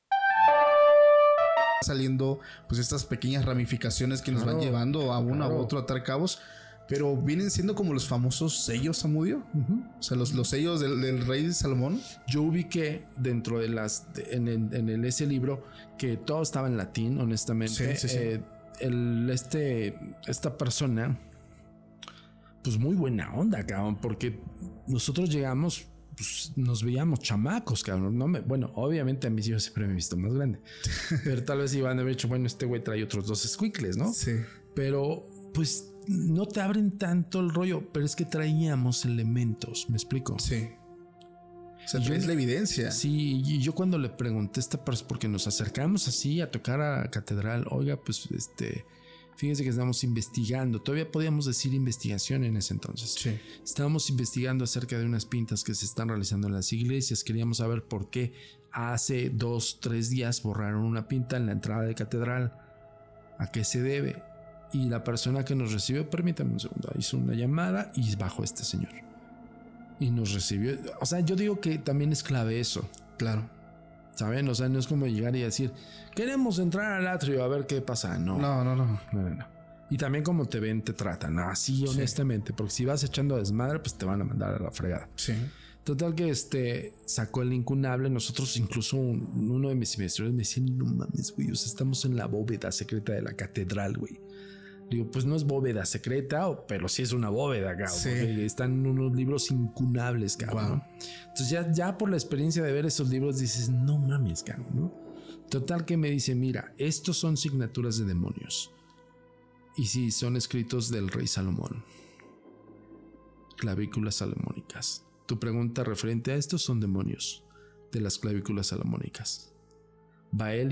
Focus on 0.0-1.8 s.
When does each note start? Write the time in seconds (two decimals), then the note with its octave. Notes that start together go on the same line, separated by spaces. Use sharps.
0.11 G5
0.30 A5
0.48 D5
0.66 D5
1.38 E5
1.57 A#5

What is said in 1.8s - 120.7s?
saliendo pues estas pequeñas ramificaciones que nos van llevando a uno claro. a otro a atar cabos, pero vienen siendo como los famosos sellos, Samudio. O sea, los, los sellos del, del rey Salomón. Yo ubiqué dentro de las de- en, el- en el- ese libro que todo estaba en latín, honestamente. Sí, sí, sí. Eh, el, este, esta persona, pues muy buena onda, cabrón, porque nosotros llegamos, pues nos veíamos chamacos, cabrón. No me, bueno, obviamente a mis hijos siempre me he visto más grande, pero tal vez iban a haber dicho, bueno, este güey trae otros dos squinkles, ¿no? Sí. Pero pues no te abren tanto el rollo, pero es que traíamos elementos, ¿me explico? Sí. O sea, yo- traes la evidencia. Sí, y yo cuando le pregunté esta persona, porque nos acercamos así a tocar a catedral, oiga, pues este, fíjense que estamos investigando, todavía podíamos decir investigación en ese entonces. Sí. Estábamos investigando acerca de unas pintas que se están realizando en las iglesias, queríamos saber por qué hace dos, tres días borraron una pinta en la entrada de catedral, a qué se debe. Y la persona que nos recibió, permítame un segundo, hizo una llamada y bajó este señor. Y nos recibió. O sea, yo digo que también es clave eso. Claro. ¿Saben? O sea, no es como llegar y decir, queremos entrar al atrio a ver qué pasa. No, no, No, no, no. no, no. Y también como te ven, te tratan. Así, honestamente. Porque si vas echando desmadre, pues te van a mandar a la fregada. Sí. Total que este sacó el incunable. Nosotros, incluso un- uno de mis investigadores me decía, no mames, güey, o sea, estamos en la bóveda secreta de la catedral, güey. Digo, pues no es bóveda secreta, pero sí es una bóveda, cabrón. Sí. Están unos libros incunables, cabrón. Entonces ya, ya por la experiencia de ver esos libros dices, no mames, cabrón, ¿no? Total que me dice, mira, estos son signaturas de demonios. Y sí, son escritos del rey Salomón. Clavículas salomónicas. Tu pregunta referente a estos son demonios de las clavículas salomónicas. Bael